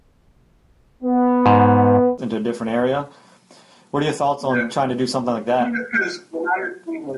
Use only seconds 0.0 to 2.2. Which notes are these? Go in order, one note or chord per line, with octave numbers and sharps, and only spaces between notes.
B3
G#2